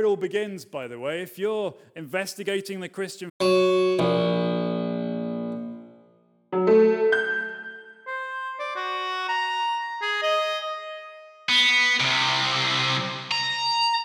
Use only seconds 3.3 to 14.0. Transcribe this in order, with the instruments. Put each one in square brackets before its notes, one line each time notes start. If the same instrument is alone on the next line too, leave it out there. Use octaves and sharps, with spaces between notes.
[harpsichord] F#3
A#1
[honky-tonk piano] F#3
A3
G6
[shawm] C5
D5
F#4
A#5
G#4
D#5
[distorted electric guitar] B3
C2 C3
A#5